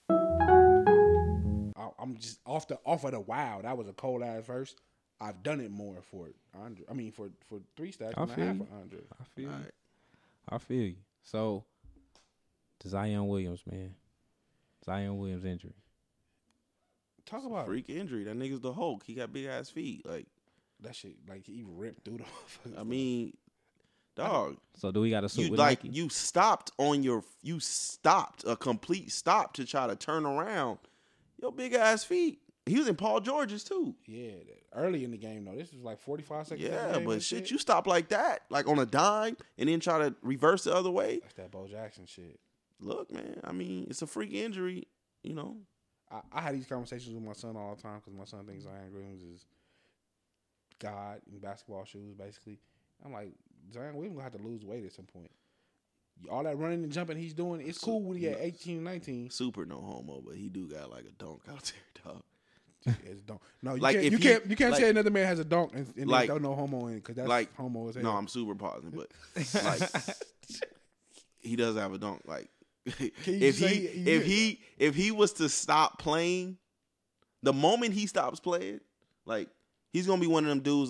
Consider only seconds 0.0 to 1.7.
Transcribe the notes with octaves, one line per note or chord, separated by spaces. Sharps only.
F#3 E4 E5
E2
G#5
G#2 F#4 F#5
G#2
F#3 G#4 G#5
E2
G#2
G#2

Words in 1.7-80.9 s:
I, I'm just off the off of the wow. That was a cold ass verse. I've done it more for Andre. I mean, for for three stacks I and a half you. for Andre. I feel you. Alright. I feel you. So, Zion Williams, man. Zion Williams injury. Talk about Freak injury. That nigga's the Hulk. He got big ass feet. Like, that shit. Like he ripped through the. motherfuckers. I mean, dog. So do we got to suit You with like Nike? you stopped on your you stopped a complete stop to try to turn around your big ass feet. He was in Paul George's too. yeah, early in the game though. This was like 45 seconds. Yeah, but shit, you stop like that, like on a dime, and then try to reverse the other way. That's that Bo Jackson shit. Look, man. I mean, it's a freak injury. You know, I, I had these conversations with my son all the time because my son thinks Zion Williams is God in basketball shoes, basically. I'm like, Zion Williams gonna have to lose weight at some point. All that running and jumping he's doing, it's cool when he at 18, 19. super no homo, but he do got like a dunk out there, dog. It's don't. No, you Like, can't. You can't. You can't like- say another man has a dunk and, and Like- don't know homo in because that's like- homo as hell. No, I'm super pausing, but like he does have a dunk. Like if he if he if he was to stop playing, the moment he stops playing, like he's gonna be one of them dudes.